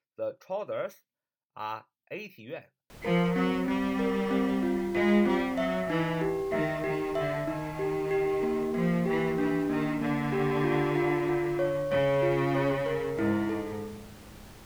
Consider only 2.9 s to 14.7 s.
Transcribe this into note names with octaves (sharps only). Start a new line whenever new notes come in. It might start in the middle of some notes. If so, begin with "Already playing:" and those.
F3 A#4
F#3 C4
G3 C4
A#4
C4
F4
G#3 F4
G3 C4
F#3 E5
E3 D#4
G4
D#3 E5
D#3 G4
D3 E5
D#3 D#4
G4
G4
A#3
F3 A#3
E3 G4
E3 D4
D#3 A#3
D3 A#3
G4
F4
F4
F4
C#5
C#3 C#5
F4
C#5
A#4
G#2 E4
A4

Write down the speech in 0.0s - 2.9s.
the trousers are eighty yuan。